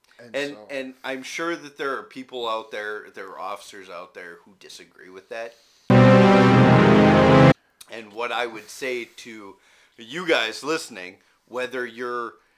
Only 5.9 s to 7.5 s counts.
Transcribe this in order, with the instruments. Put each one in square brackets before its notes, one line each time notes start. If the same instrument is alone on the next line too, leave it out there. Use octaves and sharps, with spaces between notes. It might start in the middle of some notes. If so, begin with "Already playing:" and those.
Already playing: [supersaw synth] B2 G3 C4
F2 C3 D#3 G#3
C#3 E3 G#3 C4 E4